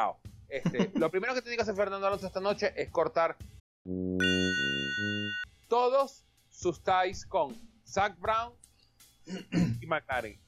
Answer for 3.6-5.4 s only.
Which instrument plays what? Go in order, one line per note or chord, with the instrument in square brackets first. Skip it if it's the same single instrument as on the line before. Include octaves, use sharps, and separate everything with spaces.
[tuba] F#2
[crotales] F#6 A#6 F7
[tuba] C#2
G#2